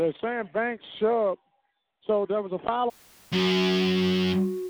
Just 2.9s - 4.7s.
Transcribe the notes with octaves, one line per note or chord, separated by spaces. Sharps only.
F#2 F#4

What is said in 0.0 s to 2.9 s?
they're saying Banks shoved. So there was a foul